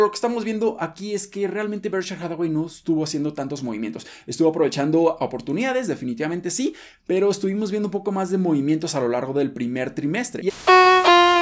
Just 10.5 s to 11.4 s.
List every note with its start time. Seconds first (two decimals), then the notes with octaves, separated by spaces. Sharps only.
10.67 F#4
11.04 F4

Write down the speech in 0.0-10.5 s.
lo que estamos viendo aquí es que realmente Berkshire Hathaway no estuvo haciendo tantos movimientos, estuvo aprovechando oportunidades, definitivamente sí, pero estuvimos viendo un poco más de movimientos a lo largo del primer trimestre y